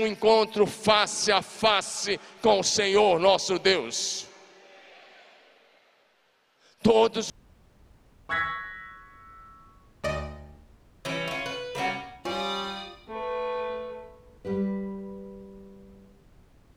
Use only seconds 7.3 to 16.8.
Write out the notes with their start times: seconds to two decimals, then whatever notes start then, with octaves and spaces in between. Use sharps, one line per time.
8.29 C#6 E6 F#6 G#6 A#6 B6
10.04 D2 D5 D#5
11.05 E3 G3 C#4 E4
11.28 C#4 F4
11.46 B4
11.75 G3 A#3 C#4 F#4
12.25 G3 C#4 F4 D5 D#6
13.08 A3 B4
14.45 G3 G4 B4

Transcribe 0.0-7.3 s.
um encontro face a face com o Senhor nosso Deus. Todos